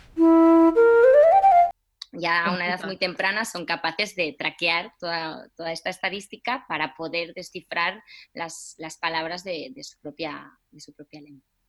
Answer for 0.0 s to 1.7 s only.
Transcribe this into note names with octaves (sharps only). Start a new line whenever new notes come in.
E4
A#4
C5
D5
E5
G5
G5
F5